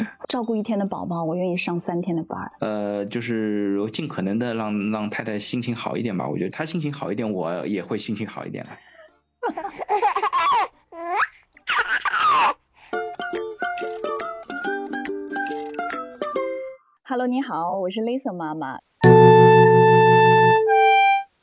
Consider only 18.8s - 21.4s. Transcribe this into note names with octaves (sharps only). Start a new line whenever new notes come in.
B2 F3 F#4 A4 A5
A5
G5